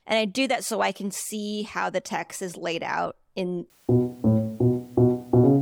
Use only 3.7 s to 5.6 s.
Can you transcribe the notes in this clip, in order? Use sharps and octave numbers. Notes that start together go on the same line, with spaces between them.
B2
A2
B2
B2
B2
C#3